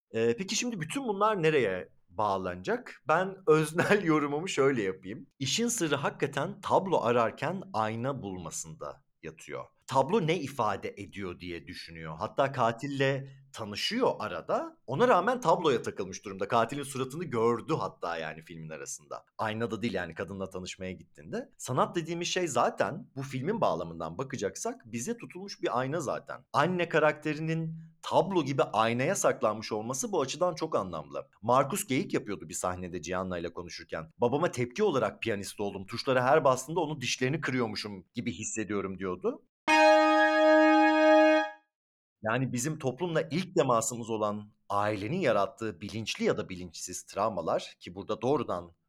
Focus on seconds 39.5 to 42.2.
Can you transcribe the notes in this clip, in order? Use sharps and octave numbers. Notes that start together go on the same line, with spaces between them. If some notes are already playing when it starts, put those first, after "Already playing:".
D#4 G#5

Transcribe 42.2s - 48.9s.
Yani bizim toplumla ilk temasımız olan ailenin yarattığı bilinçli ya da bilinçsiz travmalar ki burada doğrudan